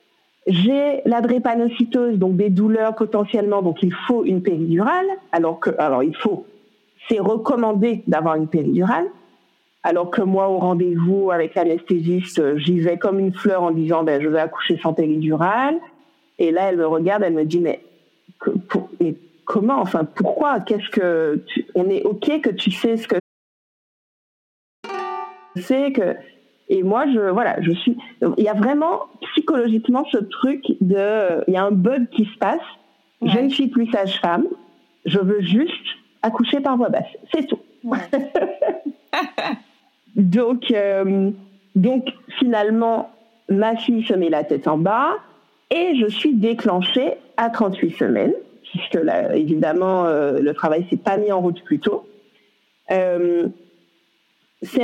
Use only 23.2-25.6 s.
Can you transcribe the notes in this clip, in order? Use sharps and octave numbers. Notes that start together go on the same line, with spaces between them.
F#4 G4 A#4 A5